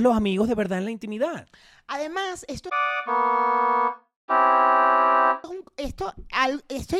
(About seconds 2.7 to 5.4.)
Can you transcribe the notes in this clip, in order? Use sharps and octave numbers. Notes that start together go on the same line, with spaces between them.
D5 F#5 D6 D#6
A#3 B3 C#6
C4 C#4 E4 G4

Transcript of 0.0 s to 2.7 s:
los amigos de verdad en la intimidad. Además, esto